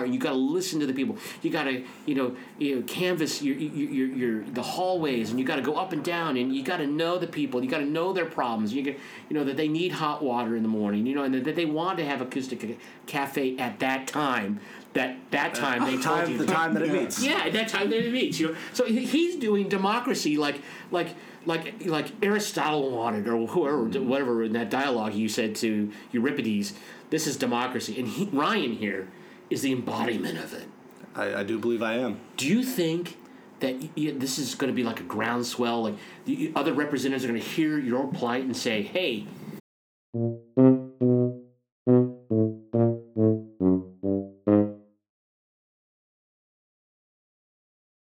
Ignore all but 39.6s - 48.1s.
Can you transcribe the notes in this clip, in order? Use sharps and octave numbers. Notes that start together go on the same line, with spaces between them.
A#2
C3
B2
B2
A2
A#2
A2
F#2
G2
G#2